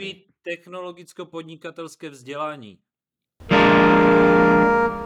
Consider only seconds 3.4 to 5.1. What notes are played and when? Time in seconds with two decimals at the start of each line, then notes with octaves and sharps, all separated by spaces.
3.51 F3 G#3 A#3 D4 A#4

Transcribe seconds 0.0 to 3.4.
chybí technologicko-podnikatelské vzdělání.